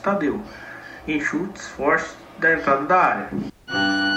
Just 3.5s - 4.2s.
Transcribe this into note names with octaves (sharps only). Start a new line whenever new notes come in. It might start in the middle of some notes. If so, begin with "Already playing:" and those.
G2 F#6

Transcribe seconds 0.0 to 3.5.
Tadeu, em chutes fortes da entrada da área.